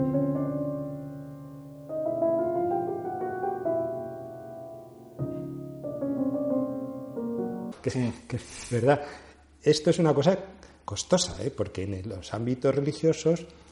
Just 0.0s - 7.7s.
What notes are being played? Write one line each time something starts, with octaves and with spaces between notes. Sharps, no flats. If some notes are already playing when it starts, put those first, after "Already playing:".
Already playing: D2 C#3 F3 C4 C5
C#4 C#5
D4 D5
D#4 D#5
E4 E5
E4 E5
F4 F5
G#2 F3 F4 F5
G4 G5
G4 G5
F#4 F#5
F#4 F#5
G4 G5
E4 E5
C#2 C#3 F3 D#4 D#5
D4 D5
C#4 C#5
C4 C5
D4 D5
C4 C5
A#3 A#4
F#3 F#4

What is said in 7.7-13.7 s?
que, que, verdad. Esto es una cosa costosa, ¿eh? porque en los ámbitos religiosos